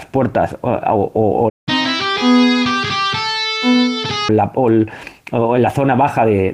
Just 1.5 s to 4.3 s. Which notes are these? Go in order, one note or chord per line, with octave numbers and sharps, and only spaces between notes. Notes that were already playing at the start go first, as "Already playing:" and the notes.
C4 D#4
E4
G4
B3 G#4
G4
G#4
G4
A4
B3
A4
G#4